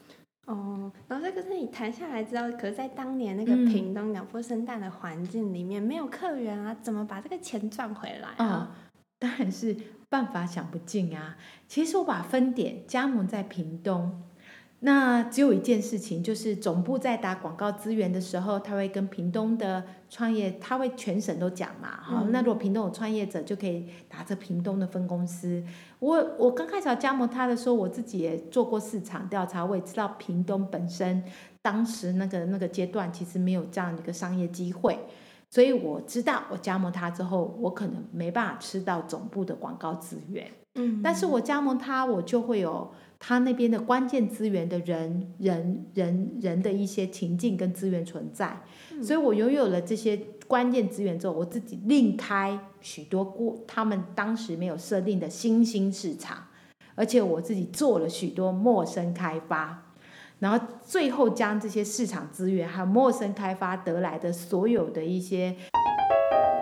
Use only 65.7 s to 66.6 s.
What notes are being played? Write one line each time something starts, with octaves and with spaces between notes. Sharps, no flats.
A#5
G#5
G5
C#5 E5
D#5 G5
G5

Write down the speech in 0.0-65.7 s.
哦，然后这个是你谈下来之后，可是，在当年那个屏东鸟不生蛋的环境里面，没有客源啊，怎么把这个钱赚回来啊？当然是办法想不尽啊。其实我把分点加盟在屏东。那只有一件事情，就是总部在打广告资源的时候，他会跟屏东的创业，他会全省都讲嘛，哈。那如果屏东有创业者，就可以打着屏东的分公司。我我刚开始要加盟他的时候，我自己也做过市场调查，我也知道屏东本身当时那个那个阶段其实没有这样的一个商业机会，所以我知道我加盟他之后，我可能没办法吃到总部的广告资源。嗯，但是我加盟他，我就会有。他那边的关键资源的人、人、人、人的一些情境跟资源存在，所以我拥有了这些关键资源之后，我自己另开许多过他们当时没有设定的新兴市场，而且我自己做了许多陌生开发，然后最后将这些市场资源还有陌生开发得来的所有的一些